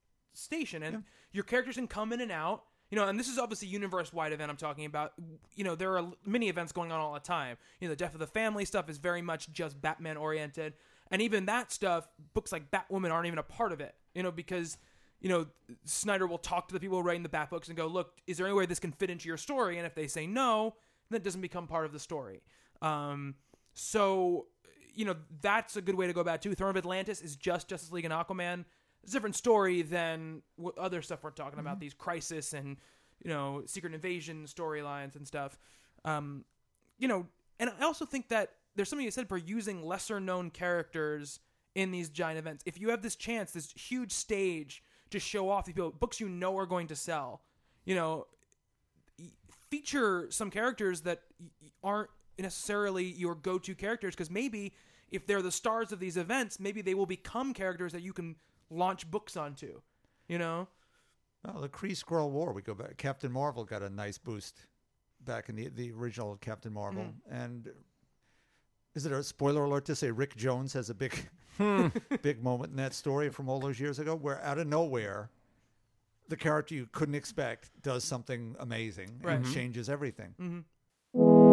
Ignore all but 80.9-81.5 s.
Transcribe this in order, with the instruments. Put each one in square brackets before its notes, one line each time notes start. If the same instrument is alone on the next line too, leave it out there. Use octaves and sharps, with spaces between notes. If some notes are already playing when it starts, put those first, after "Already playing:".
[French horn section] E3 G#3 B3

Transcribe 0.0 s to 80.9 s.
station, and your characters can come in and out. You know, and this is obviously universe wide event I'm talking about. You know, there are many events going on all the time. You know, the Death of the Family stuff is very much just Batman oriented, and even that stuff, books like Batwoman aren't even a part of it. You know, because you know, Snyder will talk to the people writing the Bat books and go, look, is there any way this can fit into your story? And if they say no, then it doesn't become part of the story. Um, so, you know, that's a good way to go about it too. Throne of Atlantis is just Justice League and Aquaman. It's a different story than what other stuff we're talking about, these Crisis and, you know, Secret Invasion storylines and stuff. Um, you know, and I also think that there's something you said for using lesser known characters in these giant events. If you have this chance, this huge stage to show off the people, books you know are going to sell, you know, feature some characters that aren't necessarily your go-to characters because maybe if they're the stars of these events, maybe they will become characters that you can launch books onto. You know, Well, the Kree Skrull War, we go back. Captain Marvel got a nice boost back in the the original Captain Marvel, mm-hmm. and is it a spoiler alert to say Rick Jones has a big, big moment in that story from all those years ago, where out of nowhere, the character you couldn't expect does something amazing and changes everything.